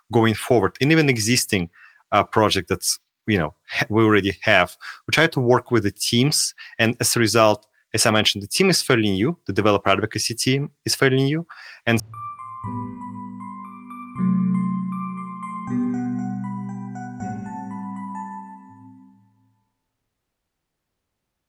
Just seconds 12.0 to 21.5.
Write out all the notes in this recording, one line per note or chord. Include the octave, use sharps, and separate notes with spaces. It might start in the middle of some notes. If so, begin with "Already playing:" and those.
Already playing: A2
D6
C6
A2 G3 B3 B5
B5
C6
D6
D6
C3 F#3 A3 C6
C6
D6
C6
C6
B2 G3 B3 G5
F#5
F#5
B5
G5
F#5
A2 G3 C4 F#5
A5
B5
B5
A5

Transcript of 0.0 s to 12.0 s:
going forward. And even existing uh, project that's you know we already have. We try to work with the teams and as a result as i mentioned the team is fairly new. The developer advocacy team is fairly new. And